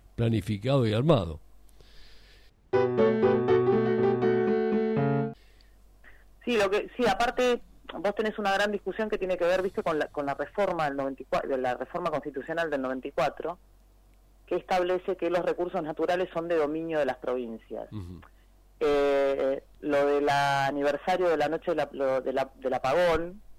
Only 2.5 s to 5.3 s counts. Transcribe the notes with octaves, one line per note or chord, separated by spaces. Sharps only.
B2 G4 B4
A3 A4 C#5
B2 G4 B4
B2 F#4 A4
G4
A3
F#4
B2
G4
A3 F#4
A3
A3
C#3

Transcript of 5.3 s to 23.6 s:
Sí, lo que sí, aparte vos tenés una gran discusión que tiene que ver, viste, con la, con la reforma del 94, de la reforma constitucional del 94, que establece que los recursos naturales son de dominio de las provincias. Eh, lo del aniversario de la noche de la, de la, del apagón